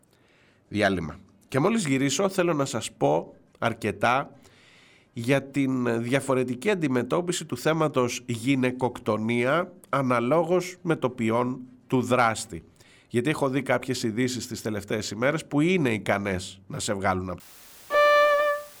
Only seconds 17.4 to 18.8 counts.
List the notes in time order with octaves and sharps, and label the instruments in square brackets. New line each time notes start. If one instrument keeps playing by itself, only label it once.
[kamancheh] D5